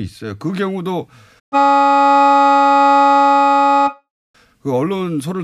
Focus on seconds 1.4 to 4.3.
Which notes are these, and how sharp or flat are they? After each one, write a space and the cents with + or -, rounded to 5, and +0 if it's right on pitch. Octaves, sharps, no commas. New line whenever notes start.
C#4 +15 D#6 +0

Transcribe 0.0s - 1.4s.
있어요. 그 경우도